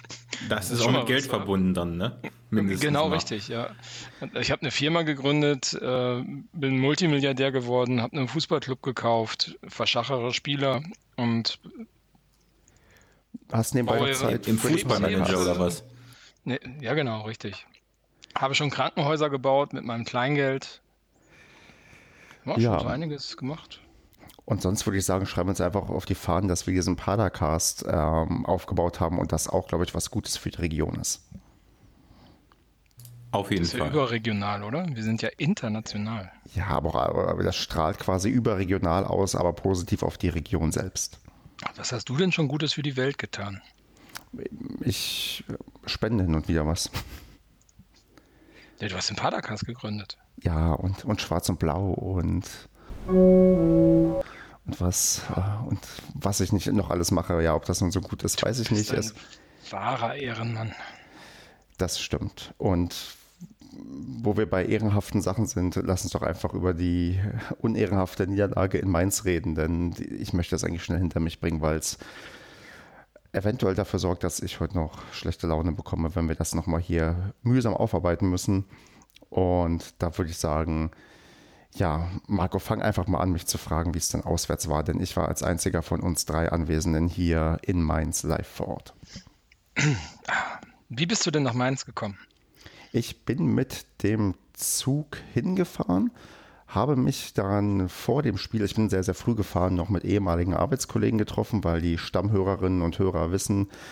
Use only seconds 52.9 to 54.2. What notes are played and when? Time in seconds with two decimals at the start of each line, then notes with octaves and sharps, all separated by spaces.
53.08 F#3 B3 F#4 C#5
53.56 E3 E4 G4 C#5 E5
54.05 G3 C#4 G4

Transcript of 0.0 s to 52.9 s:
Das ist auch mit Geld was, verbunden dann, ne? Mindestens genau, mal. richtig, ja. Ich habe eine Firma gegründet, äh, bin Multimilliardär geworden, habe einen Fußballclub gekauft, verschachere Spieler und hast nebenbei Zeit im Fußballmanager oder was? Ne, ja, genau, richtig. Habe schon Krankenhäuser gebaut mit meinem Kleingeld. War ja. schon so einiges gemacht. Und sonst würde ich sagen, schreiben wir uns einfach auf die Fahnen, dass wir diesen Padercast ähm, aufgebaut haben und das auch, glaube ich, was Gutes für die Region ist. Auf jeden das ist Fall. Ja überregional, oder? Wir sind ja international. Ja, aber, aber das strahlt quasi überregional aus, aber positiv auf die Region selbst. Was hast du denn schon Gutes für die Welt getan? Ich spende hin und wieder was. Ja, du hast den Padercast gegründet. Ja, und, und Schwarz und Blau und